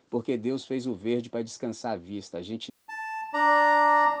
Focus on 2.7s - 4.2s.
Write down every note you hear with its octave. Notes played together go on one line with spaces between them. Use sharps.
A5
D4 D5 A#5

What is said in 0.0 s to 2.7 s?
porque Deus fez o verde para descansar a vista. A gente